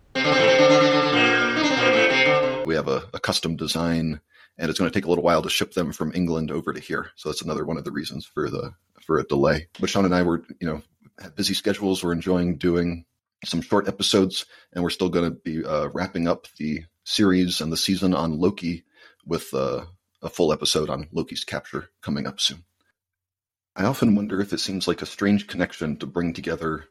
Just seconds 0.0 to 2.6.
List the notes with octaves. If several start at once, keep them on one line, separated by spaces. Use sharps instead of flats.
C3 C4
D3 D4
C3 C4
A2 A3
C3 C4
D3 D4
D3 D4
D3 D4
D3 D4
D3 D4
A#2 A#3
D#4
D4
C4
A#2 A#3
A2 A3
C3 C4
D3
C3